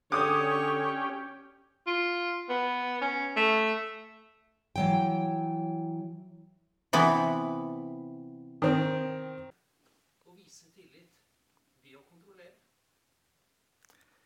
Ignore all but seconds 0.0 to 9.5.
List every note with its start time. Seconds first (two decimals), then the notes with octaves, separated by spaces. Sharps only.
0.12 D3 C#4 G4 C#5 D6 D#6
1.86 F4
2.49 B3
3.01 C#4
3.36 A3
4.76 E3 F#3 G5
6.93 C3 E3 B3
8.62 D#3 C4